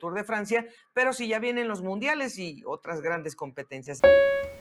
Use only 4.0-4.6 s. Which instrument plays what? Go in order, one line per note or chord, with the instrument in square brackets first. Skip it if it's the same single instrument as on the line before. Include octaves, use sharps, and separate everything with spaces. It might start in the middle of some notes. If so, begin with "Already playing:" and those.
[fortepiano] C#5